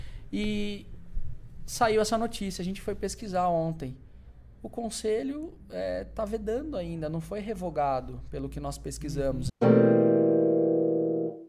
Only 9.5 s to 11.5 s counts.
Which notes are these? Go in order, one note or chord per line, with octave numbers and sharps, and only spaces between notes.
B2 E3 G3 A3 A#3 C4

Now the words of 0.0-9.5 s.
E saiu essa notícia, a gente foi pesquisar ontem o conselho está é, tá vedando ainda, não foi revogado pelo que nós pesquisamos.